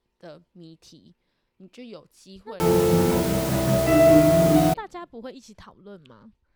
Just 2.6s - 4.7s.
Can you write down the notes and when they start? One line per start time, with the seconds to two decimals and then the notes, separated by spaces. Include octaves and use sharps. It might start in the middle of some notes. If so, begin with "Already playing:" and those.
Already playing: F#1 E2 F3 A4
2.71 E2
2.89 E2
3.09 C2
3.28 C2
3.48 C2
3.67 C2
3.87 D#3 E5
4.07 D#3
4.26 F2
4.45 D#3
4.56 F#5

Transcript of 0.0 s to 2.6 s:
的谜题，你就有机会。